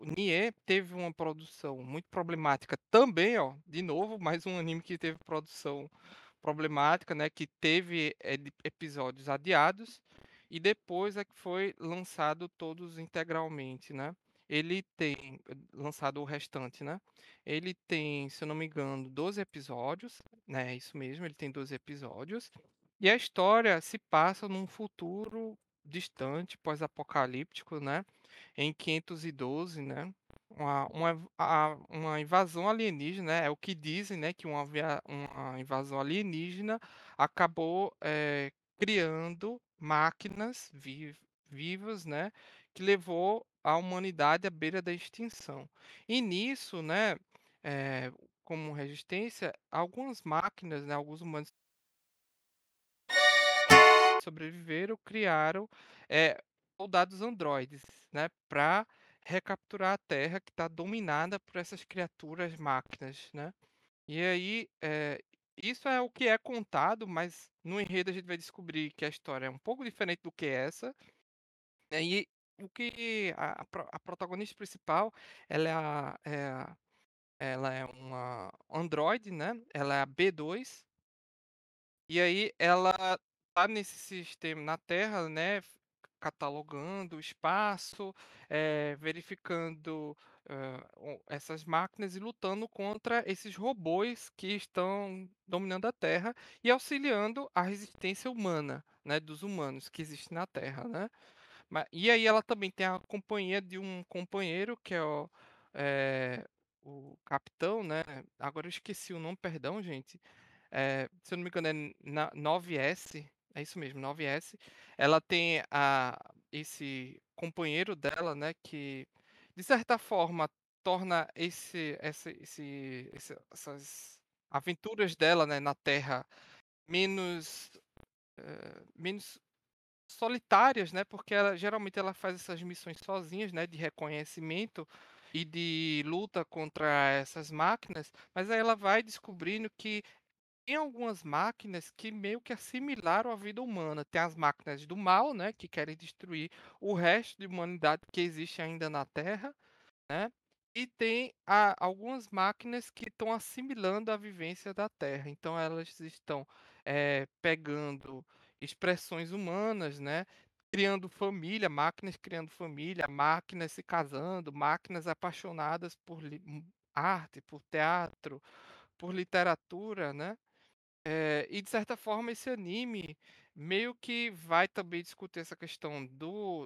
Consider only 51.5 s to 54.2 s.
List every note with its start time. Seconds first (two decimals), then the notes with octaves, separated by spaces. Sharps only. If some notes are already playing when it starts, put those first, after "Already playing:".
53.11 D5 F#5 A#6
53.70 F4 F#4 A4 D#5 F#5 C6